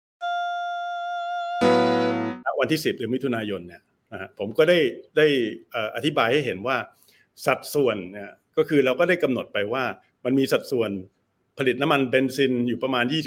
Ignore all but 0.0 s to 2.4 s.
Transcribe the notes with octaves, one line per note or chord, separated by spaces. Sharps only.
F5
A2 F#3 B3 B4 C#5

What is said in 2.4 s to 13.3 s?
วันที่ 10เดือนมิถุนายนเนี่ย นะฮะผมก็ได้ได้เอ่ออธิบายให้เห็นว่าสัดส่วนเนี่ยก็คือเราก็ได้กำหนดไปว่ามันมีสัดส่วนผลิตน้ำมันเบนซินอยู่ประมาณ